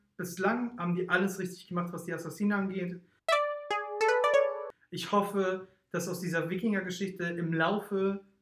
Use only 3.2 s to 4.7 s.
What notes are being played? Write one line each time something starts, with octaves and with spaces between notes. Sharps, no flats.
E5
D5
G#4
A4
B4
D5
C#5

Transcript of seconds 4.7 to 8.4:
Ich hoffe, dass aus dieser Wikinger-Geschichte im Laufe